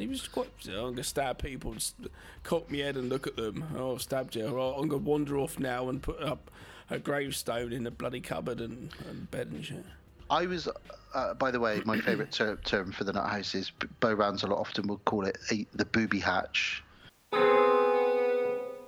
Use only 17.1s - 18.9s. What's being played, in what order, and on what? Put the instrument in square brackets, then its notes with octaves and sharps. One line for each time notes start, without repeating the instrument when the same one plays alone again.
[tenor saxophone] B3 [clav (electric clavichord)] C4 G#4